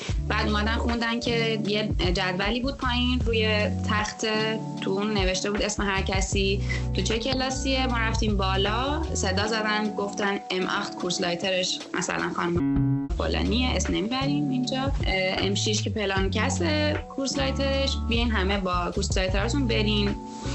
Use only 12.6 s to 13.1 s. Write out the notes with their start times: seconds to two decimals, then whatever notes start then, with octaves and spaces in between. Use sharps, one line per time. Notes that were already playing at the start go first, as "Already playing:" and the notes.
Already playing: C#3
12.76 C3